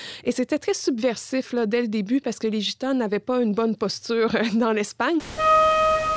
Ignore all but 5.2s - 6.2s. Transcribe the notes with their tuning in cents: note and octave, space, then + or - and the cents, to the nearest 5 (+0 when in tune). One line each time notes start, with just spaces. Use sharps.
D#5 +20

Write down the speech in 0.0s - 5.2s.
Et c'était très subversif dès le début parce que les Gitans n'avaient pas une bonne posture dans l'Espagne.